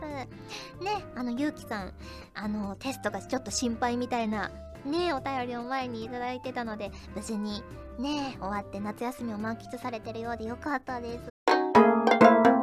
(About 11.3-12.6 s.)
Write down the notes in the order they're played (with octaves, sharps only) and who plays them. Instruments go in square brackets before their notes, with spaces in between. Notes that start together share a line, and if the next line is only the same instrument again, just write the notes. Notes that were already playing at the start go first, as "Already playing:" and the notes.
[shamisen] F#3 C#4 D#4
[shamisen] C#3 D#5 B5 [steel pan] A3 A#3 G#4
[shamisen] F5 G5
[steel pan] A3 A#3 E4 [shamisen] C5 F5
[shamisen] A#3 [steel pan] C4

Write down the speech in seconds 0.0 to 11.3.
ね、あの、ゆうきさん、あの、テストがちょっと心配みたいな、ね、お便りを前にいただいてたので、無事に、ね、終わって夏休みを満喫されてるようでよかったです。